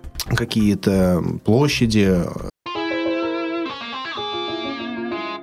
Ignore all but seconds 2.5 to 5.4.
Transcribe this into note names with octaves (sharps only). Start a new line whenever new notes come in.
F4
E4 G#4
C5
C5
A#4
C4
C#4
A#3
C4
E4
A#3 G#4
F4
E4
C#4
E4
F4
G#3 E4